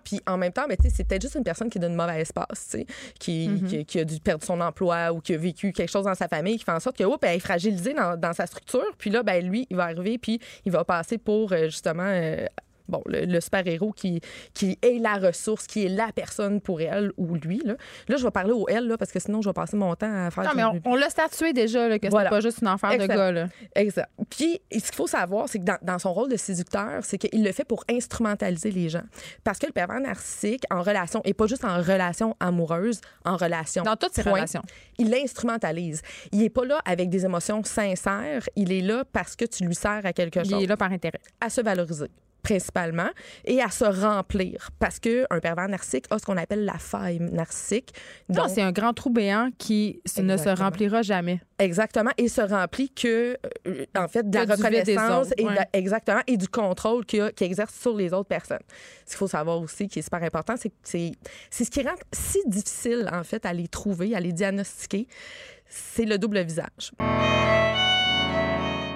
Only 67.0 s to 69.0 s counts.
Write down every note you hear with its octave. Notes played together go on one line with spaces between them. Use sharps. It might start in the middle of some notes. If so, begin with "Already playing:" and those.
Already playing: E2 B2 A3
D#5
E5
F#5
E2 C#3 F#3 A3
E5
D#5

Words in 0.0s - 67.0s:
Puis en même temps, ben, c'est peut-être juste une personne qui passe, tu sais, qui, Mhm. qui, qui a dû perdre son emploi ou qui a vécu quelque chose dans sa famille qui fait en sorte que, oups, elle est fragilisée dans, dans sa structure. Puis là, ben, lui, il va arriver, puis il va passer pour euh, justement. euh, Bon, le, le super-héros qui, qui est la ressource, qui est la personne pour elle ou lui. Là, là je vais parler au elle, là, parce que sinon, je vais passer mon temps à faire... Non, mais on, on l'a statué déjà, là, que Voilà. c'est pas juste une affaire de gars. Là. Exact. Puis, ce qu'il faut savoir, c'est que dans, dans son rôle de séducteur, c'est qu'il le fait pour instrumentaliser les gens. Parce que le pervers narcissique, en relation, et pas juste en relation amoureuse, en relation. Dans toutes ses point, relations. Il l'instrumentalise. Il est pas là avec des émotions sincères. Il est là parce que tu lui sers à quelque Il chose. est là par intérêt. À se valoriser principalement et à se remplir parce que un pervers narcissique a ce qu'on appelle la faille narcissique. Non, Donc- c'est un grand trou béant qui ne se remplira jamais. Exactement. Et se remplit que, euh, en fait, de la reconnaissance et de- ouais. exactement, et du contrôle qu'il exerce sur les autres personnes. Ce qu'il faut savoir aussi, qui est super important, c'est que c'est c'est ce qui rend si difficile, en fait, à les trouver, à les diagnostiquer. C'est le double visage.